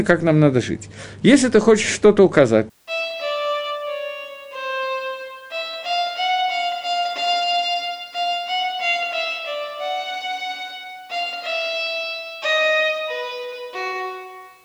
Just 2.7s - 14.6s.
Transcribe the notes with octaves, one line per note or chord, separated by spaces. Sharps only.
E5
D5
C#5
C5
E5
F5
F#5
F5
F5
F5
F5
F#5
F5
E5
D5
F#5
F5
E5
D#5
B4
F#4